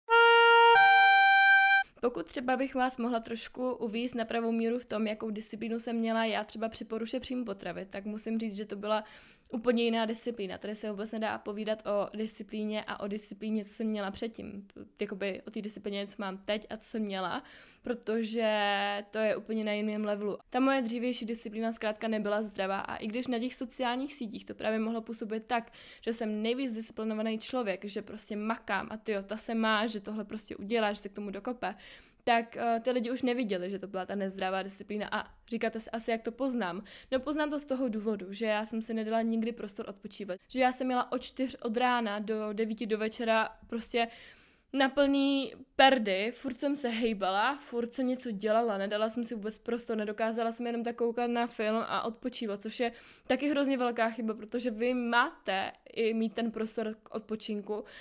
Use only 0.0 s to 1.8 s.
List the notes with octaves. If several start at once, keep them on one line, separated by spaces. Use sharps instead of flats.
A#4
G5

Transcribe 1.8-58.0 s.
pokud třeba bych vás mohla trošku uvízt na pravou míru v tom, jakou disciplínu jsem měla já třeba při poruše příjmu potravy, tak musím říct, že to byla úplně jiná disciplína. Tady se vůbec nedá povídat o disciplíně a o disciplíně, co jsem měla předtím. Jakoby o té disciplíně, co mám teď a co jsem měla, protože to je úplně na jiném levelu. Ta moje dřívější disciplína zkrátka nebyla zdravá a i když na těch sociálních sítích to právě mohlo působit tak, že jsem nejvíc disciplinovaný člověk, že prostě makám a ty ta se má, že tohle prostě udělá, že se k tomu dokope, tak uh, ty lidi už neviděli, že to byla ta nezdravá disciplína. A říkáte si asi, jak to poznám. No poznám to z toho důvodu, že já jsem si nedala nikdy prostor odpočívat. Že já jsem měla od čtyř od rána do devíti do večera prostě na plný perdy, furt jsem se hejbala, furt jsem něco dělala, nedala jsem si vůbec prostor, nedokázala jsem jenom tak koukat na film a odpočívat, což je taky hrozně velká chyba, protože vy máte i mít ten prostor k odpočinku